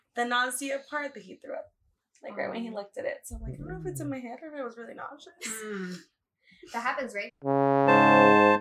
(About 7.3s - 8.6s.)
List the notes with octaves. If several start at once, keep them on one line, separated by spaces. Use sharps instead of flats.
C#3
G#2 C5 A5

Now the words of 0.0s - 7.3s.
the nausea part that he threw up, like right when he looked at it. So I'm like, I don't know if it's in my head or if it was really nauseous. Hmm. That happens, right?